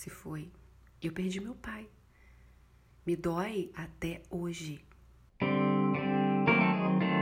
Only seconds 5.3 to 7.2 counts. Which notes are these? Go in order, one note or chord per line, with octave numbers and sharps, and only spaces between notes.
D3 G3 C4
D3 G3 C4
D#3 F#3 A3 A#3 C4 A#4
A3 A4
G#3 G#4
D#3 F#3 A3 C4 F4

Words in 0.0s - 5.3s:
se foi. Eu perdi meu pai. Me dói até hoje.